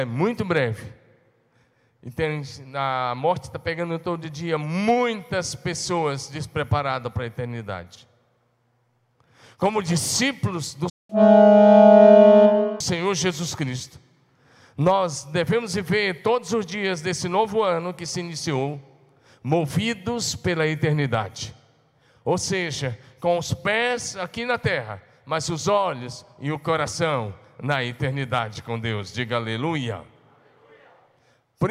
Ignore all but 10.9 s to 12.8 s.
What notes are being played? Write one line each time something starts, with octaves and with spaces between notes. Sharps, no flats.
G#3 A3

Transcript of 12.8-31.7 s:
Senhor Jesus Cristo, nós devemos viver todos os dias desse novo ano que se iniciou, movidos pela eternidade. Ou seja, com os pés aqui na terra, mas os olhos e o coração na eternidade com Deus. Diga aleluia. Por